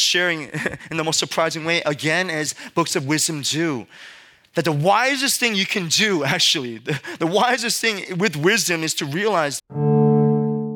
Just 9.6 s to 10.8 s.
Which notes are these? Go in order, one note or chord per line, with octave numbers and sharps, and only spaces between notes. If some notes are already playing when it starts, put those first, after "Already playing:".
D3 A3